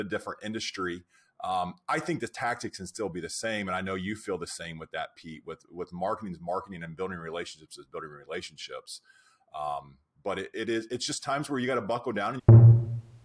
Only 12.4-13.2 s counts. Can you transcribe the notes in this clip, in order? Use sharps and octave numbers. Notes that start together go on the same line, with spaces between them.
A#2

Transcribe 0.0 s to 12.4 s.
different industry um, I think the tactics can still be the same, and I know you feel the same with that, Pete. With with marketing is marketing, and building relationships is building relationships. Um, but it, it is it's just times where you got to buckle down and